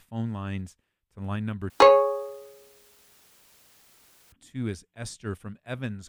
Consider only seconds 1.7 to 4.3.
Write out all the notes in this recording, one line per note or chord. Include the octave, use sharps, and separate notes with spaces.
G#4 C#5